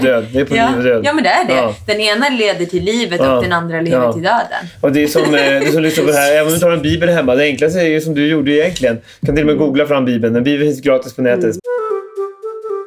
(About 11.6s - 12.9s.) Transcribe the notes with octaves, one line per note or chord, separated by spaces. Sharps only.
B4
A4
G4
G4
A4
A4
G4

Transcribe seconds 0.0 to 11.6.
och död. Det är på ja. liv och död. Ja, men det är det. Den ena leder till livet och den andra leder till döden. Och det är som, eh, det är som lyssnar på det här, även om du har en bibel hemma, det enklaste är ju som du gjorde egentligen. Du kan till och med googla fram bibeln. En bibel finns gratis på nätet.